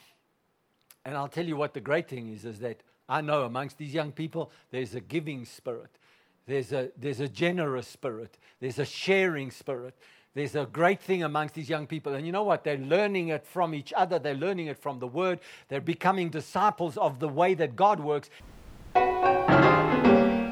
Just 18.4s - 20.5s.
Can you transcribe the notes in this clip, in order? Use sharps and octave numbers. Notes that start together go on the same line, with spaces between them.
F#4 B4 F#5
F#4 C#5 G5
G#1 C#2 D#3 F#3 E4 F6
D4 F4 G4 G#4 C5 D#5
B3 G#4 A4
G3 A#3 B3 C#4 G4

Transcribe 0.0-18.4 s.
And I'll tell you what the great thing is is that I know amongst these young people there's a giving spirit. There's a, there's a generous spirit. There's a sharing spirit. There's a great thing amongst these young people. And you know what? They're learning it from each other. They're learning it from the Word. They're becoming disciples of the way that God works.